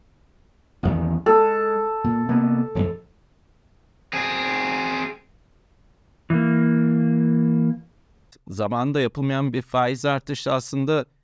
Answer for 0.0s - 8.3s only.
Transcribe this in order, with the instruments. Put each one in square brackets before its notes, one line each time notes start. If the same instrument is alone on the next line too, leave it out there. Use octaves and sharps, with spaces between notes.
[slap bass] A1 E2 D#3
[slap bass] G#3 [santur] A4
[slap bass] A#2
C3 A#3 B3
D1 F2
[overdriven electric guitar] C4 G#4
[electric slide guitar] E3 A#3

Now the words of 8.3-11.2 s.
zamanında yapılmayan bir faiz artışı aslında